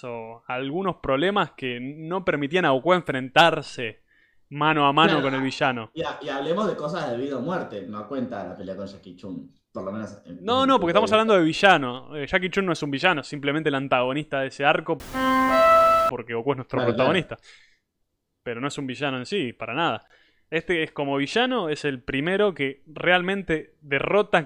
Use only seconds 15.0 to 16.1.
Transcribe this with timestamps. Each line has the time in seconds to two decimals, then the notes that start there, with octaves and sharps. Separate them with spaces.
15.14 C4
15.51 E5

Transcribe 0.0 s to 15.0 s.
o algunos problemas que no permitían a Goku enfrentarse mano a mano Claro. con el villano. Y, ha- y hablemos de cosas de vida o muerte. No cuenta la pelea con Jackie Chun. Por lo menos. en- No, no, porque estamos hablando de villano. Eh, Jackie Chun no es un villano, simplemente el antagonista de ese arco